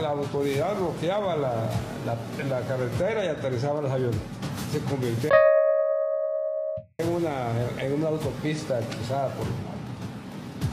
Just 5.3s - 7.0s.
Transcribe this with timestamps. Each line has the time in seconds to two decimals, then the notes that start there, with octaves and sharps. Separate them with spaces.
5.31 C#5 D#5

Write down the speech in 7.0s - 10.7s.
en una, en una autopista cruzada por los mares.